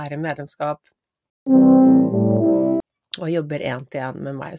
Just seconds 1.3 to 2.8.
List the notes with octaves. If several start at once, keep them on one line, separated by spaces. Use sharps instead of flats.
C3 E3 G3 C4
A2 E3 G3
A2 G3
C3 G3 E4